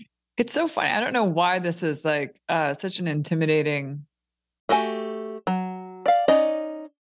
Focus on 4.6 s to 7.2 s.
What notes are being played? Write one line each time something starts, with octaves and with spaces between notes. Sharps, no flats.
A3 F#4 G4 G#5
F#3
D5 F5
C#4 D#4 D5 D#5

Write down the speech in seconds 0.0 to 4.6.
It's so funny. I don't know why this is like uh, such an intimidating